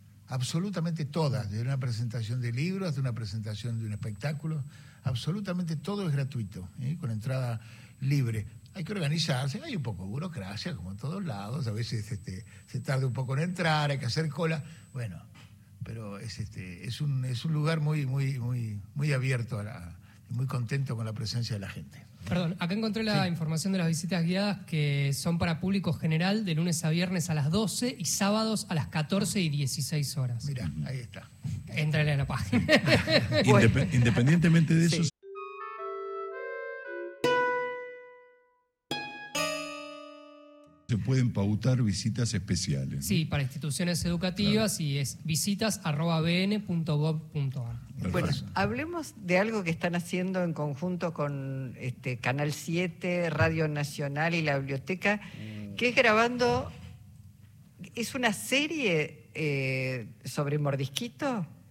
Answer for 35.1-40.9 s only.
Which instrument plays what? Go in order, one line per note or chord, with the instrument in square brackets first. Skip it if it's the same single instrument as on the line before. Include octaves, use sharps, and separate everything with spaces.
[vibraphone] G4
[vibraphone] G#4 C#6 [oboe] D#6
[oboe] A4
[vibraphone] G4 A4 [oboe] E5
[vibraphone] A#4 C#5 [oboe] C5
[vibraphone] F4 G#4 C#5 [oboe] B4
[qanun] B4
G#5
[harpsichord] D4 D#5